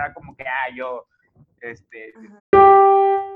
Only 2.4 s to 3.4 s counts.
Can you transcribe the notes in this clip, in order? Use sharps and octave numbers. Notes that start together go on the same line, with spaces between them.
G4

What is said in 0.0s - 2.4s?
era como que, ah, yo este,